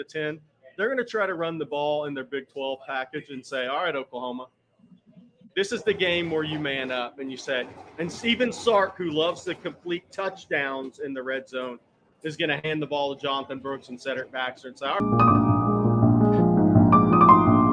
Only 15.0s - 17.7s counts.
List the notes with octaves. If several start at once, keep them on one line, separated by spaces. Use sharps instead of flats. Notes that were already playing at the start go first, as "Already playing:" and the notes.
Already playing: A#1 G#3 D6
A#2
D#6
A#1 D6
D#6
A#1
G#3
A#2
A#1
G#3
F3
G#2
A#1
G#3 D6
F3 D#6
D6
G#2 C6
A#1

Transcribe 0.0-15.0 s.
ten, they're going to try to run the ball in their Big Twelve package and say, "All right, Oklahoma." This is the game where you man up and you say, and Stephen Sark, who loves to complete touchdowns in the red zone, is going to hand the ball to Jonathan Brooks and Cedric Baxter and say, all